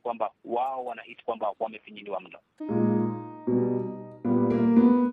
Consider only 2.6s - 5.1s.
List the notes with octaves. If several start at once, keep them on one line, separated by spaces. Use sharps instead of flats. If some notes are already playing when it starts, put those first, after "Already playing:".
Already playing: D#4
A#2 G#3
B2 G3
A#2 G3 B3
A#3
B3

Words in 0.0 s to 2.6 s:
kwamba wao wanahisi kwamba wamefinyiliwa mno.